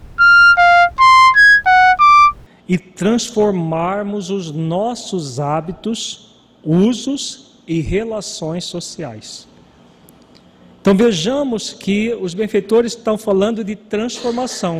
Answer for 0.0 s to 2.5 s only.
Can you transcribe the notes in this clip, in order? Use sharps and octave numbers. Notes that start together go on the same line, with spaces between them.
F6
F5
C6
G#6
F#5
D6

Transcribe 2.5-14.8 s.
e transformarmos os nossos hábitos, usos e relações sociais. Então vejamos que os benfeitores estão falando de transformação.